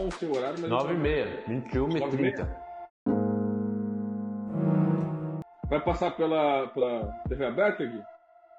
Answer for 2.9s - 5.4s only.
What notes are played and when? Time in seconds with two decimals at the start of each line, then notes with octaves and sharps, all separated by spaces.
3.06 G#2 G#3 A#3
4.49 D#3 E3 F#3